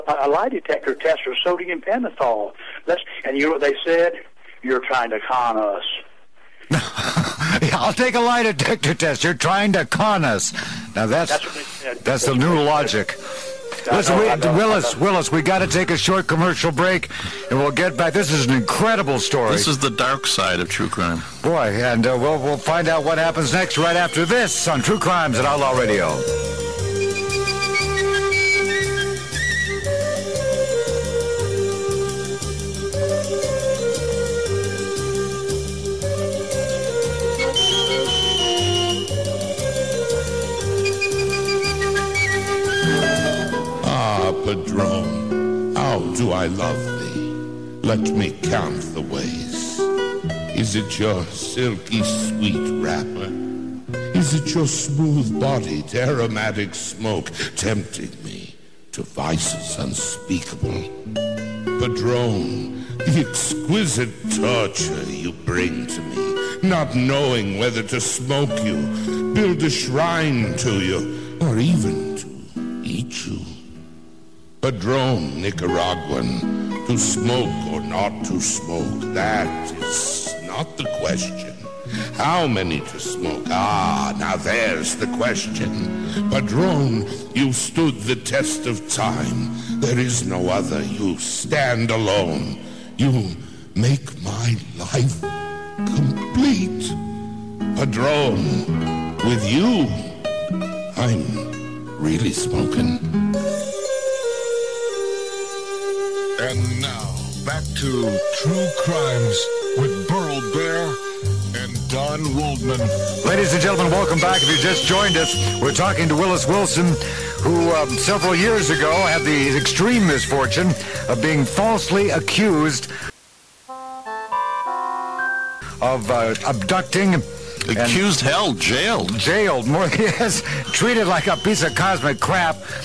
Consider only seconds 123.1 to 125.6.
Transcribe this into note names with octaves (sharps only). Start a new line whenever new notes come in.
C4
A3 A5
C5 D5 B5 D6
C4 F4 F#4
G6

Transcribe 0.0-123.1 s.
a lie detector test for sodium pentothal." Let's, and you know what they said? You're trying to con us. I'll take a lie detector test. You're trying to con us. Now that's That's what they said. that's the new logic. I Listen, know, we, I Willis, know. Willis, we got to take a short commercial break, and we'll get back. This is an incredible story, This is the dark side of true crime. boy, and uh, we'll we'll find out what happens next right after this on True Crimes at Outlaw Radio. Padron, how do I love thee? Let me count the ways. Is it your silky sweet wrapper? Is it your smooth-bodied aromatic smoke tempting me to vices unspeakable? Padron, the exquisite torture you bring to me, not knowing whether to smoke you, build a shrine to you, or even. Padron Nicaraguan, to smoke or not to smoke, that is not the question. How many to smoke? Ah, now there's the question. Padrone, you stood the test of time. There is no other. You stand alone. You make my life complete. Padrone, with you, I'm really smoking. And now, back to True Crimes with Burl Bear and Don Waldman. Ladies and gentlemen, welcome back. If you just joined us, we're talking to Willis Wilson, who um, several years ago had the extreme misfortune of being falsely accused